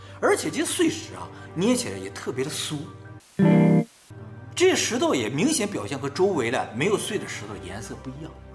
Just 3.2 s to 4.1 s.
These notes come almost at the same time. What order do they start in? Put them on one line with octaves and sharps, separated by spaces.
G3 E3 D4 A3 A#3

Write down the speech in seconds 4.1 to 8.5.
这些石头也明显表现和周围的没有碎的石头颜色不一样，